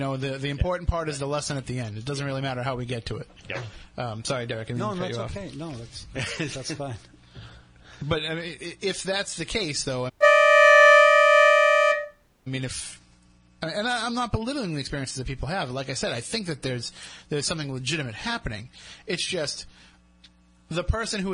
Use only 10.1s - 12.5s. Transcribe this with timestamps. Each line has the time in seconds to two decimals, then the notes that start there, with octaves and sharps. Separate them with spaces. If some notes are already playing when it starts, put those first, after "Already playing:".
10.22 D5 D#5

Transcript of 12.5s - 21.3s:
mean, if and I, I'm not belittling the experiences that people have. Like I said, I think that there's there's something legitimate happening. It's just the person who